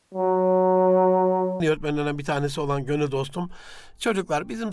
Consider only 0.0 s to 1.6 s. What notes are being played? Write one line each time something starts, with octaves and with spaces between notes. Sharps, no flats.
F#3